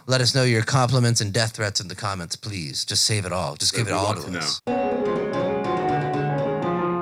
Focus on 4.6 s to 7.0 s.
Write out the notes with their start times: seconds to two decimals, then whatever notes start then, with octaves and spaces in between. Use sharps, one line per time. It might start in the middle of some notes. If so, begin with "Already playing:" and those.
4.67 B3 C#4
4.83 G#3
4.91 C4
5.00 G#3
5.05 F3
5.16 F#3 G#3
5.32 F3 C#4
5.40 F#3
5.48 G#3
5.64 F3 F#4
5.77 D#3 F#4
5.89 D3
5.97 C#3 F#4
6.13 D3 G#3
6.30 C#4
6.38 D#3
6.45 G#3
6.62 C#3 F3
6.79 F3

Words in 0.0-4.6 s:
Let us know your compliments and death threats in the comments, please. Just save it all. Just give it all to, to us.